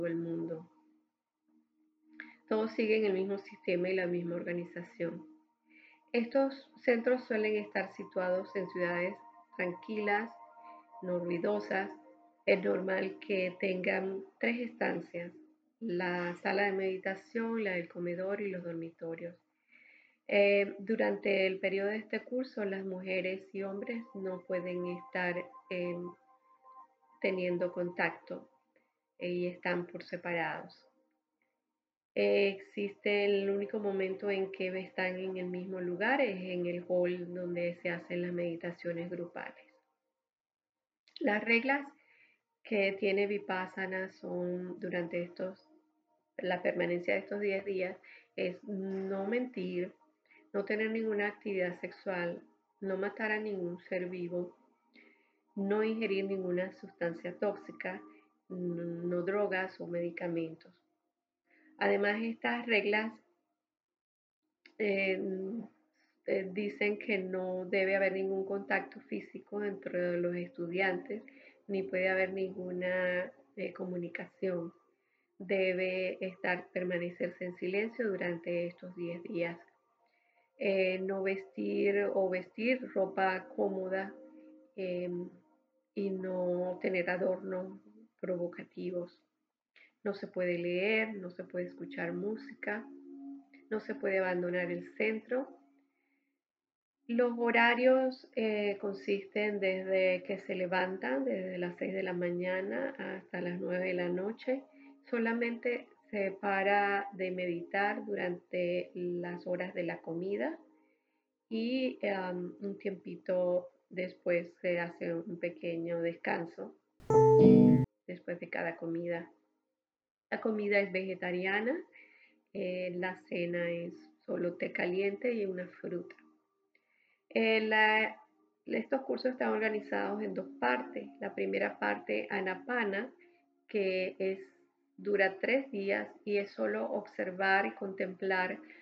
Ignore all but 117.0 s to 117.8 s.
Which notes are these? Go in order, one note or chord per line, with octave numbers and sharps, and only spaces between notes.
C3 A4
D#3 G3 B3 D#4
C3